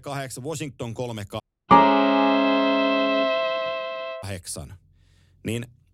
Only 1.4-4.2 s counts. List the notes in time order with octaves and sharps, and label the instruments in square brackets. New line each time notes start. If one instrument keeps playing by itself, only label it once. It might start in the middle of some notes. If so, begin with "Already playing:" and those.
[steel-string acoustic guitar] G#3 C#4 [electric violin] C5 E5 [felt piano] G#5 A#5 D6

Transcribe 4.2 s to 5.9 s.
3-8. Niin